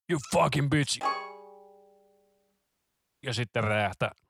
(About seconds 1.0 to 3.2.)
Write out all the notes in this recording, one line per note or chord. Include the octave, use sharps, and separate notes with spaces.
G3 G#4 C#6